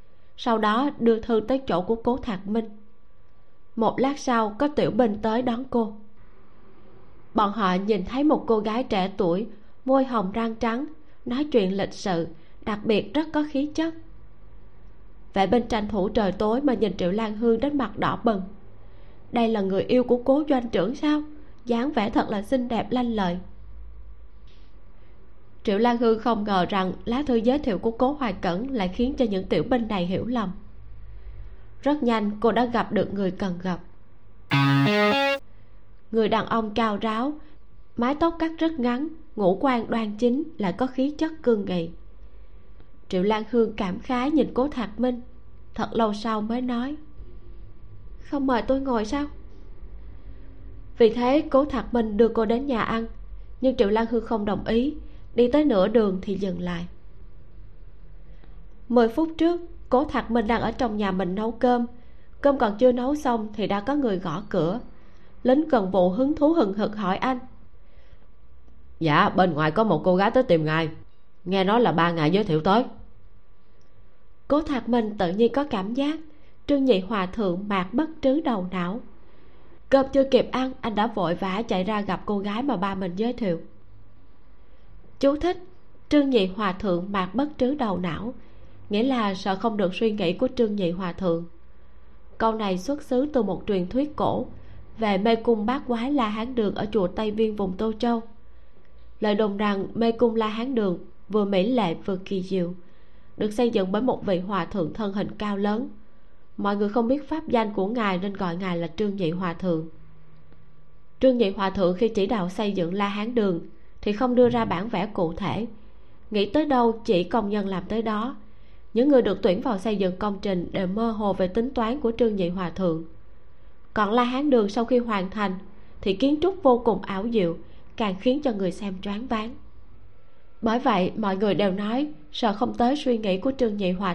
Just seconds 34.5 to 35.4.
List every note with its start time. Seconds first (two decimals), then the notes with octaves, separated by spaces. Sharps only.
34.53 C#3
34.86 G#3
35.11 C#4